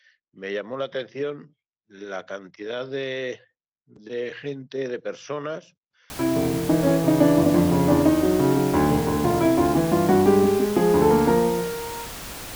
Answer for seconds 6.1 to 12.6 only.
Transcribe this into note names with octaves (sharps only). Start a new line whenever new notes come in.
C3 E4
E1
E1
E3 D#4
C#4
E3
C#3 D#4
E3 D4
G1
D4
F2
C#3
E2 D4
E2 D#4
F#3
C#3
F#3
D2
E1
D2
E1 F4
C3 E4
D2 F4
E3
G2 F4
G2 F#4
G#3 G4
G#3
G#3
F3 G#4
D2
A4
A#3
F3 A#4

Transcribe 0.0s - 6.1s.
me llamó la atención la cantidad de, de gente, de personas